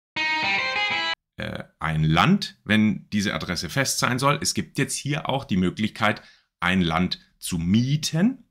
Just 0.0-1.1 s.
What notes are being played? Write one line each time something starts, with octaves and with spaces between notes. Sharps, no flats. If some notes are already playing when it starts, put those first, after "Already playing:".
D#4
G3
C5
G#4
E4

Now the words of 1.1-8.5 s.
äh, ein Land, wenn diese Adresse fest sein soll. Es gibt jetzt hier auch die Möglichkeit, ein Land zu mieten.